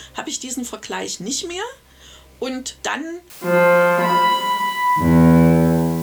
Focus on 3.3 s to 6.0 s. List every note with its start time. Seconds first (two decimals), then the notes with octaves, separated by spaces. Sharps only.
3.45 F3
4.01 B5
4.98 E2